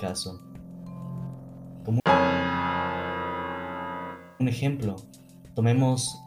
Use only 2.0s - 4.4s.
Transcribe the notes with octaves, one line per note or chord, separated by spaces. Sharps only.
F#1 F2 C#5 G#5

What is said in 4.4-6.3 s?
un ejemplo, tomemos